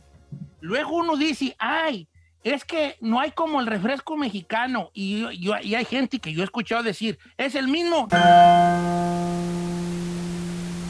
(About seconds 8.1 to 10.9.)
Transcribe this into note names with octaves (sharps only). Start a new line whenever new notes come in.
F3 F#6 G6